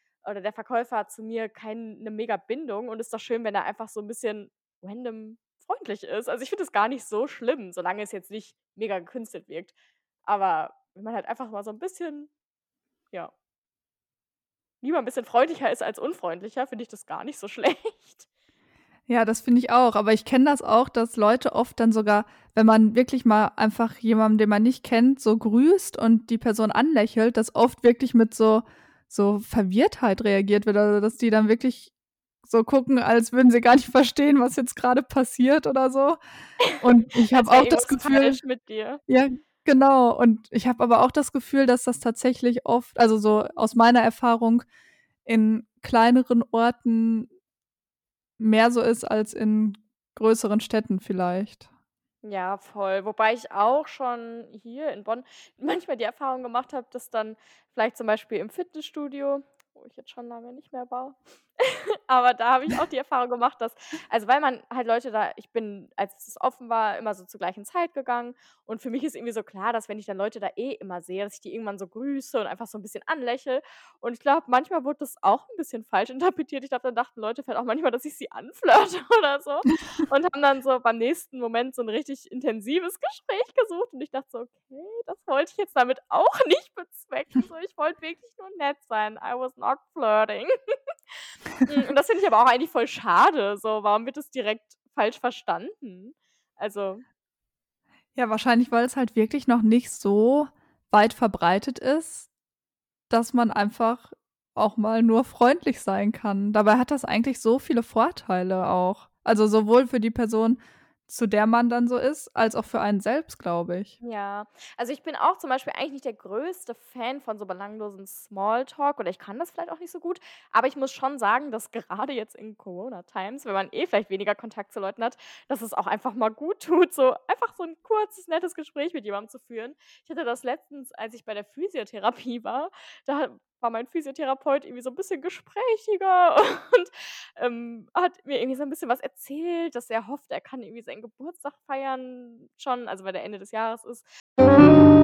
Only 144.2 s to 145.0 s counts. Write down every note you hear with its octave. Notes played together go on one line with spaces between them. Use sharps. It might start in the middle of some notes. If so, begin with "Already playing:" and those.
G2 C4
C#4
D3 F#3 D4
D#4
G2